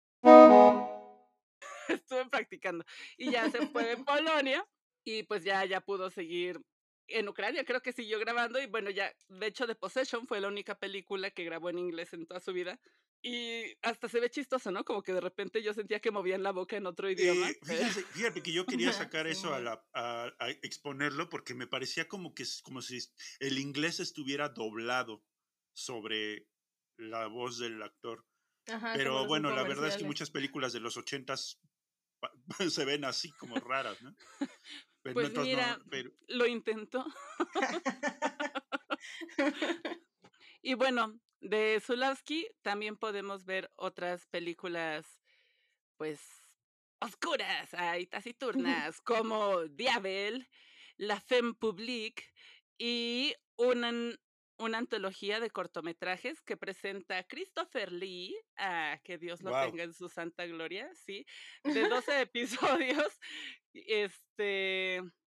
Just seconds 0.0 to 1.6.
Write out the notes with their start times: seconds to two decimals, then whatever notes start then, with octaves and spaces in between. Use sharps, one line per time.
0.25 B3 D#4
0.48 G#3 B3